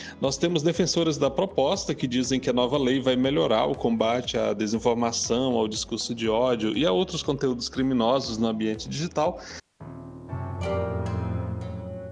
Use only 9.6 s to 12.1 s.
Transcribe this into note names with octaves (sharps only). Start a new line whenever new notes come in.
D#1 C4
F#2 C3 A5 C#7
F2 A2 A#3 G4 D5
C4
F#3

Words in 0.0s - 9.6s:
nós temos defensores da proposta que dizem que a nova lei vai melhorar o combate à desinformação, ao discurso de ódio e a outros conteúdos criminosos no ambiente digital,